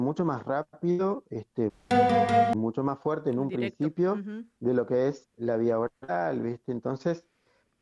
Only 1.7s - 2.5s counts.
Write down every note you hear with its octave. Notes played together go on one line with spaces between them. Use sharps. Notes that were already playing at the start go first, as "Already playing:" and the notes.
B3
A#3
A#3